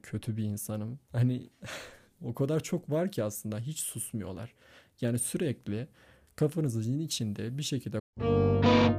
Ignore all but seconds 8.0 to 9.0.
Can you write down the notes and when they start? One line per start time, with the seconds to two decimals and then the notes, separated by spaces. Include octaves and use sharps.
8.19 G1 A#3 A#4
8.64 A#2 D#4 F4 B4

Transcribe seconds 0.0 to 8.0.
kötü bir insanım. Hani o kadar çok var ki aslında hiç susmuyorlar. Yani sürekli kafanızın içinde bir şekilde